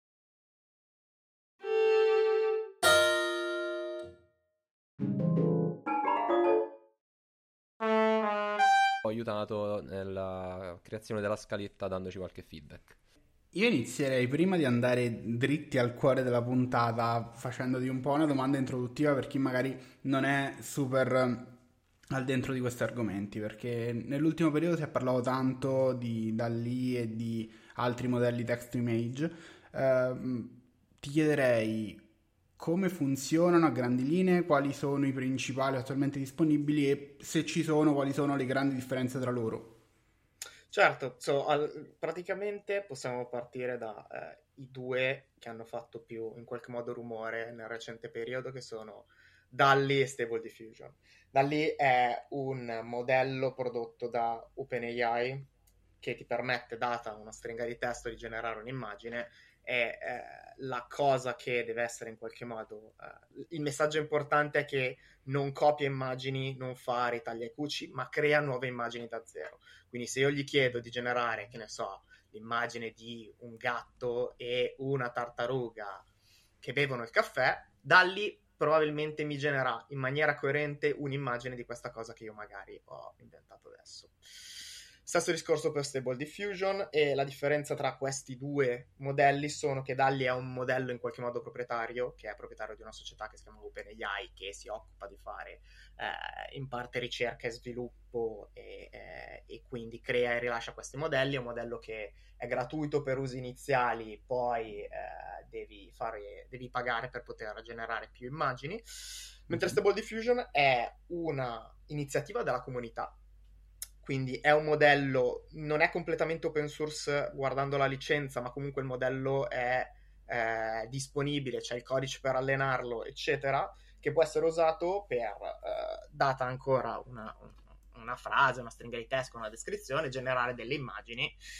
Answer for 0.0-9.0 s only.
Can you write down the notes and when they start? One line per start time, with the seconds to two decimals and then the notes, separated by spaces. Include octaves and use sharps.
1.63 G4 A4
2.83 F4 A#4 D#5
4.99 A#2 C#3 G3 G#3 C#4 D#4
5.19 E3 C5
5.36 C#4 D4 F4 G#4 A4 B4
5.86 D4 D#4 B4 G#5 A5
6.04 D4 G4 B4 D5 A#5 B5
6.15 G#4 E5 F5
6.28 D4 F4 C#5 D5 F5 D#6
6.44 D4 A4 C#5 D#5 A5
7.81 A3
8.22 G#3
8.59 G5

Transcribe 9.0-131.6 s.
aiutato nella creazione della scaletta dandoci qualche feedback. Io inizierei prima di andare dritti al cuore della puntata facendoti un po' una domanda introduttiva per chi magari non è super al dentro di questi argomenti, perché nell'ultimo periodo si è parlato tanto di DALI e di altri modelli text image. Eh, ti chiederei come funzionano a grandi linee, quali sono i principali attualmente disponibili e se ci sono, quali sono le grandi differenze tra loro. Certo, so, al, praticamente possiamo partire dai eh, due che hanno fatto più in qualche modo rumore nel recente periodo, che sono Dalli e Stable Diffusion. Dalli è un modello prodotto da OpenAI che ti permette, data una stringa di testo, di generare un'immagine è eh, la cosa che deve essere in qualche modo eh, il messaggio importante è che non copia immagini, non fa ritaglia e cuci, ma crea nuove immagini da zero. Quindi se io gli chiedo di generare, che ne so, l'immagine di un gatto e una tartaruga che bevono il caffè, da lì probabilmente mi genera in maniera coerente un'immagine di questa cosa che io magari ho inventato adesso. Stesso discorso per Stable Diffusion e la differenza tra questi due modelli sono che Dalli è un modello in qualche modo proprietario, che è proprietario di una società che si chiama OpenAI, che si occupa di fare eh, in parte ricerca e sviluppo e, eh, e, quindi crea e rilascia questi modelli. È un modello che è gratuito per usi iniziali, poi eh, devi, fare, devi pagare per poter generare più immagini. Mentre mhm. Stable Diffusion è una iniziativa della comunità quindi è un modello, non è completamente open source guardando la licenza, ma comunque il modello è eh, disponibile, c'è il codice per allenarlo, eccetera, che può essere usato per, eh, data ancora una, una frase, una stringa di testo, una descrizione, generare delle immagini.